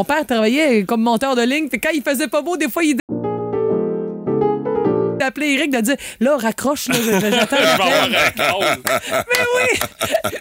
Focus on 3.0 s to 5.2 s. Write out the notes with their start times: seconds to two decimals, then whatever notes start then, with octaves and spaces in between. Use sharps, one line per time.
3.09 A#2 F3 A#3 D4
3.24 G#4
3.38 G#4
3.53 G4 A4
3.68 F3 G#3 B3 D#4
4.26 C#3 E3 G#3 B3 G4 A4
4.41 G#4
4.65 A4 B4
4.75 G#4 A#4
4.84 A#2 F3 A#3 D4 G4 A4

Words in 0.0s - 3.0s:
père travaillait comme monteur de ligne, puis quand il faisait pas beau, des fois, il